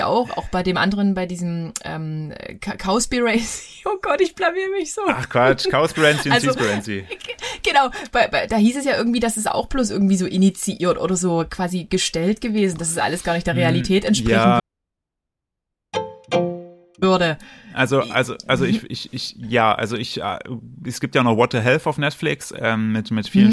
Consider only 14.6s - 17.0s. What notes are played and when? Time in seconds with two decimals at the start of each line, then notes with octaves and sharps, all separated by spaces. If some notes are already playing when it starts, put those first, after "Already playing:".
15.94 A4 C5 G#5
16.32 F3 A#3 C4 F4 C5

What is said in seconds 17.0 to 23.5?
würde. Also, also, also ich, ich, ich, ja, also ich, äh, es gibt ja noch What the Health auf Netflix ähm, mit mit vielen mhm.